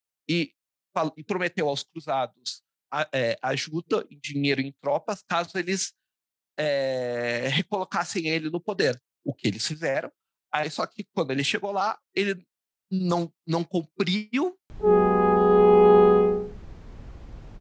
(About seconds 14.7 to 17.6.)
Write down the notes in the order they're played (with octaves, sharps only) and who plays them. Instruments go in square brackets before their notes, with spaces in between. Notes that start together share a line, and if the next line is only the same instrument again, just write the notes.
[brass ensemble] F#3 G#3 B3 G4 G#4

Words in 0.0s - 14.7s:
e, e prometeu aos cruzados a, é, ajuda em dinheiro em tropas caso eles é, recolocassem ele no poder, o que eles fizeram. Aí só que quando ele chegou lá, ele não, não cumpriu